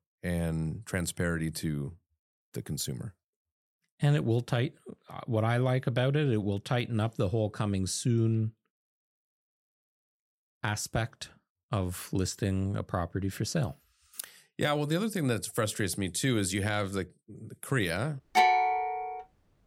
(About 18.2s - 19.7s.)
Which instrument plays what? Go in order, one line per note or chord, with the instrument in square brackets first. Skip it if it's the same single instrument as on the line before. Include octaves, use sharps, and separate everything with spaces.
[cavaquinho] F#4 A4 A#4 B5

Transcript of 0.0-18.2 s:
and transparency to the consumer. And it will tight what I like about it, it will tighten up the whole coming soon aspect of listing a property for sale. Yeah, well, the other thing that frustrates me too is you have the, the CREA,